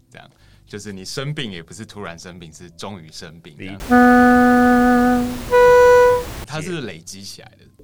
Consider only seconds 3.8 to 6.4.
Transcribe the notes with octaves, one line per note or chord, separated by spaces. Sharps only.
B3
B4